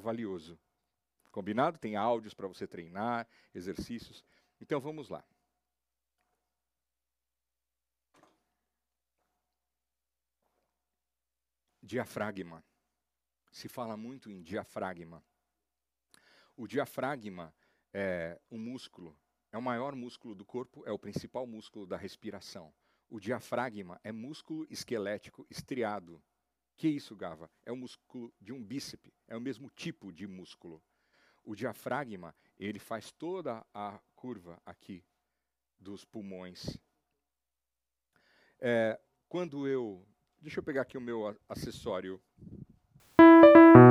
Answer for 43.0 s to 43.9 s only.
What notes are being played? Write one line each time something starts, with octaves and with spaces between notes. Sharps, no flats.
E4
D5
E4
B2